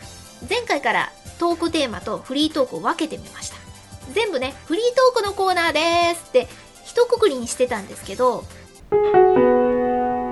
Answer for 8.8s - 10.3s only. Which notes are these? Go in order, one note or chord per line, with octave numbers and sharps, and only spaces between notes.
G#4
F#4
B3